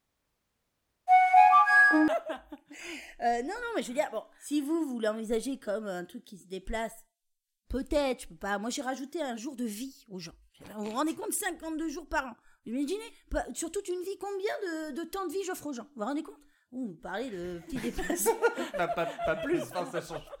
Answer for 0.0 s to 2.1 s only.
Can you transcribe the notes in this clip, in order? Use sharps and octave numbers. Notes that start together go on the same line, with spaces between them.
F#5
G#5
D6
G#6
D#4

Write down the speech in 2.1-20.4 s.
Euh, non, non, mais je veux dire, bon, si vous, vous l'envisagez comme un truc qui se déplace, peut-être, je peux pas. Moi j'ai rajouté un jour de vie aux gens. Vous vous rendez compte, 52 jours par an. Imaginez Pas- Sur toute une vie, combien de, de temps de vie j'offre aux gens? Vous vous rendez compte? Ouh, Vous parlez de petits déplacements. pas, pas, pas plus, enfin, ça change.